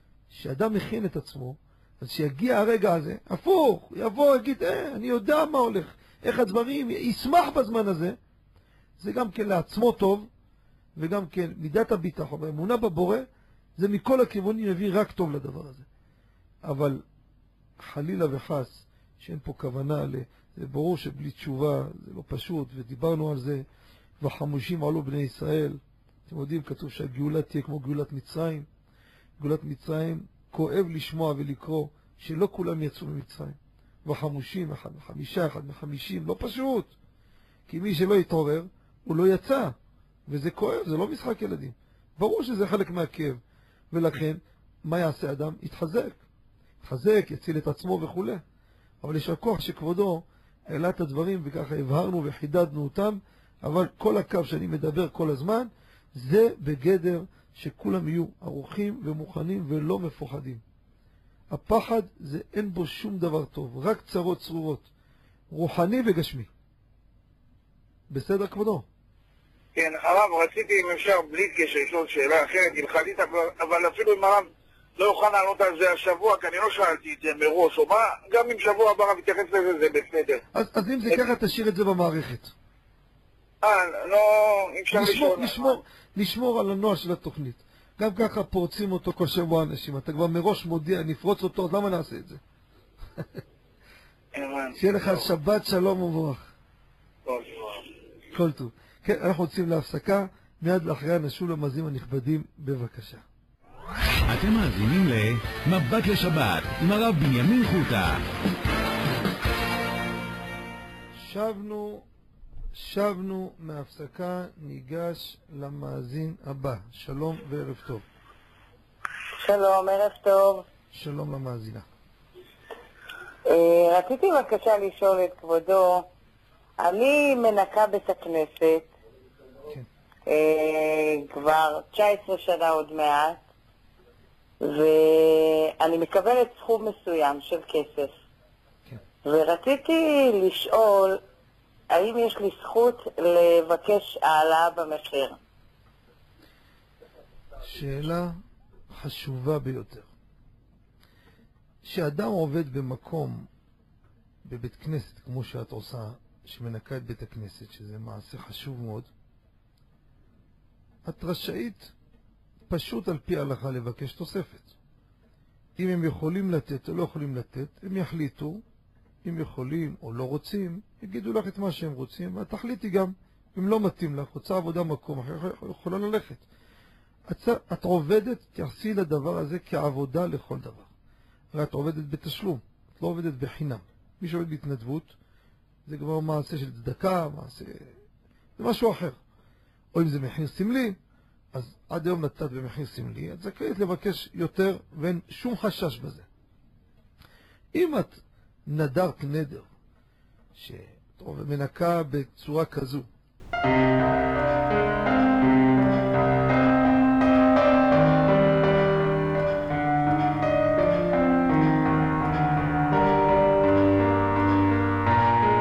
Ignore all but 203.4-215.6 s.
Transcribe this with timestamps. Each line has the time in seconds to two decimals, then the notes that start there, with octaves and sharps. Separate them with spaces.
203.53 F5
203.64 C3 D#5
203.99 C2
204.36 D4
204.70 G#3
205.06 C4 F5
205.42 C3
205.77 G3
206.14 C2
206.49 C4 D#5
206.85 C4
207.21 C4 D#5
207.56 C4 D5
207.92 D#2 D5
208.28 G3
208.63 G3 D5
209.00 D4
209.35 D4
209.70 D3
210.07 G#2
210.42 D4 D#5
210.78 F3 D5
211.13 C4
211.49 D#3
211.86 D#2
212.21 D2
212.57 D2
212.92 G3 A#4
213.28 G3
213.63 G2
214.00 A#3
214.36 G2
214.71 A#3
215.06 A#2 A#4
215.42 G#3